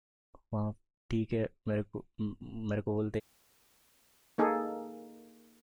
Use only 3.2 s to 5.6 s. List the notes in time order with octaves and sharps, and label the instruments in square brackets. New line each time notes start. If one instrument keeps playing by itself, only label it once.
[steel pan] A#3 D#4 G#4 A4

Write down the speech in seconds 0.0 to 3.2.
वहाँ, ठीक है। मेरे को मेरे को बोलते